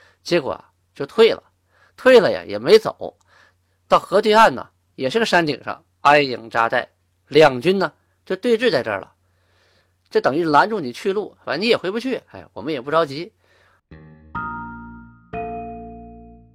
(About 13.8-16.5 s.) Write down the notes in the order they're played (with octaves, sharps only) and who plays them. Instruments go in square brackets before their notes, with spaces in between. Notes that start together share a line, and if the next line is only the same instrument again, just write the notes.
[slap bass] D#2
[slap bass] A#1 [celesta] A#5 D#6 F6
[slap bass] A#1 [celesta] A4 F5 D#7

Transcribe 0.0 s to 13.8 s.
结果就退了，退了呀也没走到河对岸呢，也是个山顶上安营扎寨，两军呢就对峙在这儿了。这等于拦住你去路，反正你也回不去。哎，我们也不着急，